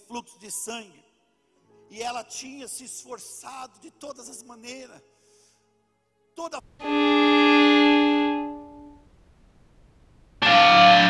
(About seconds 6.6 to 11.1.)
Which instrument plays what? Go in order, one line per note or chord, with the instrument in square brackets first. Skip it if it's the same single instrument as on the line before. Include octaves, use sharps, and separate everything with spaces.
[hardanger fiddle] D4 G#4
[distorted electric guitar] D4 F5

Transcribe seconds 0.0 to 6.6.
fluxo de sangue, e ela tinha se esforçado de todas as maneiras, toda